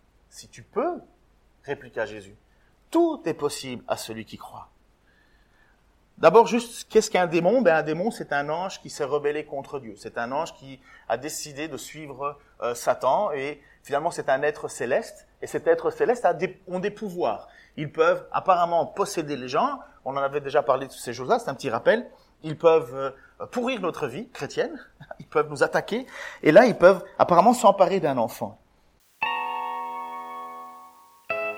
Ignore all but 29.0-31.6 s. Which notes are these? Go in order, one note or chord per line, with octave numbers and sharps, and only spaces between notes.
E2 B3 A5 A#5 C#6
G#2 E5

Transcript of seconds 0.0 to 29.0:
Si tu peux, répliqua Jésus, tout est possible à celui qui croit. D'abord, juste, qu'est-ce qu'un démon? Ben, un démon, c'est un ange qui s'est rebellé contre Dieu. C'est un ange qui a décidé de suivre euh, Satan et finalement, c'est un être céleste. Et cet être céleste a des, ont des pouvoirs. Ils peuvent apparemment posséder les gens. On en avait déjà parlé de ces choses-là, c'est un petit rappel. Ils peuvent euh, pourrir notre vie chrétienne, ils peuvent nous attaquer, et là, ils peuvent apparemment s'emparer d'un enfant.